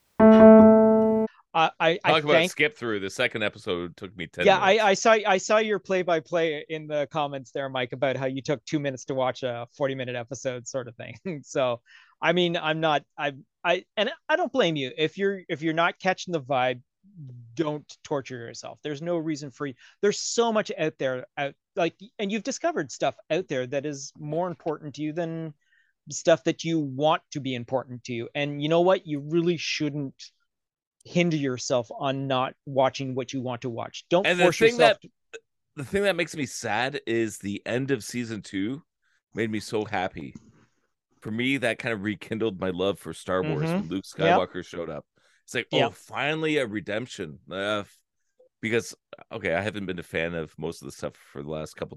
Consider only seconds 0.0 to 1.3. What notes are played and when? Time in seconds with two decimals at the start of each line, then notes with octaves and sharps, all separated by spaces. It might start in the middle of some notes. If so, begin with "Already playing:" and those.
0.20 A3
0.40 A3
0.59 A3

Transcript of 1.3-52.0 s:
I, I Talk about thank skip through. The second episode took me 10 yeah, I, minutes. I saw I saw your play by play in the comments there, Mike, about how you took two minutes to watch a 40 minute episode sort of thing. so I mean I'm not I I and I don't blame you. If you're if you're not catching the vibe, don't torture yourself. There's no reason for you. There's so much out there out like and you've discovered stuff out there that is more important to you than stuff that you want to be important to you. And you know what? You really shouldn't hinder yourself on not watching what you want to watch. Don't And the force thing yourself. that- the thing that makes me sad is the end of season two made me so happy. For me, that kind of rekindled my love for Star Wars Mhm. when Luke Yep. Skywalker showed up. It's like, oh, Yep. finally a redemption. Uh, because okay, I haven't been a fan of most of the stuff for the last couple